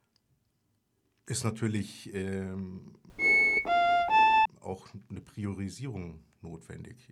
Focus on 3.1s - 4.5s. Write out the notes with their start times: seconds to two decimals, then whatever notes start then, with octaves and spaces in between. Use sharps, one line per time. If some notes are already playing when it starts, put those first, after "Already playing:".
3.21 C#7
3.68 F5
4.11 A5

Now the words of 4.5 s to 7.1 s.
auch eine Priorisierung notwendig.